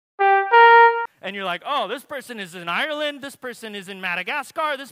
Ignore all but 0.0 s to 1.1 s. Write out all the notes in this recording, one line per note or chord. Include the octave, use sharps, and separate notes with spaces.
G4
A#4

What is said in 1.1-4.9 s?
and you're like, oh, this person is in Ireland, this person is in Madagascar, this